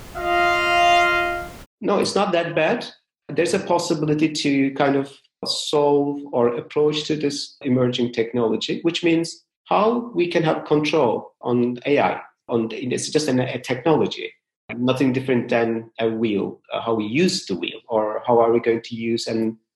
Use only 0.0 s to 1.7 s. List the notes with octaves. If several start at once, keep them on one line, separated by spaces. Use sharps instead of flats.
F4 D#5 F5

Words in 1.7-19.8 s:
no, it's not that bad. There's a possibility to kind of solve or approach to this emerging technology, which means how we can have control on AI on it's just an, a technology nothing different than a wheel uh, how we use the wheel or how are we going to use an